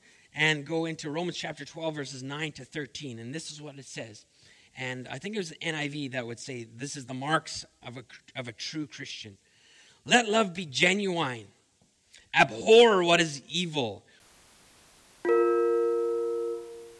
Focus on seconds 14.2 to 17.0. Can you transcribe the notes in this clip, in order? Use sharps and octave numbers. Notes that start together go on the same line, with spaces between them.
F4 A#4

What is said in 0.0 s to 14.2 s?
and go into Romans chapter 12, verses 9 to 13. And this is what it says. And I think it was NIV that would say this is the marks of a, of a true Christian. Let love be genuine. Abhor what is evil.